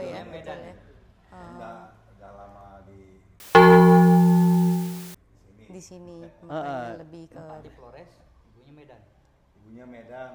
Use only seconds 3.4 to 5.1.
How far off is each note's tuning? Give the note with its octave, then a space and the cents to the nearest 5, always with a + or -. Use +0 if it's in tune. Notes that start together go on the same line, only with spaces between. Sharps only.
F3 +0 F#4 +5 A5 +0